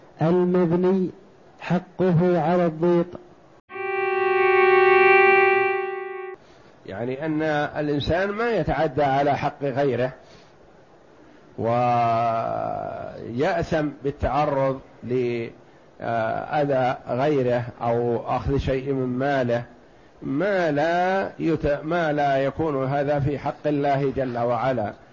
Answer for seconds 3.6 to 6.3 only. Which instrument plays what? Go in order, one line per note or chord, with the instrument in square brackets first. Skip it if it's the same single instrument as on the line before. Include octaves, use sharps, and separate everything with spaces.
[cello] F#4 G4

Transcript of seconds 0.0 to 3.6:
المبني حقه على الضيق.